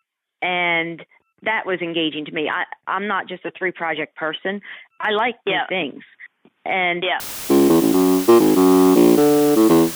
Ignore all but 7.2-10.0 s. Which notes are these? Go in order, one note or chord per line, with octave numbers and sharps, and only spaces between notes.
C#2
E2
A1
F#2
A#2
G#1
F#2
A#1
D3
A2
E2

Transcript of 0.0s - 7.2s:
and that was engaging to me. I, I'm not just a three project person. I like yeah. things, and yeah.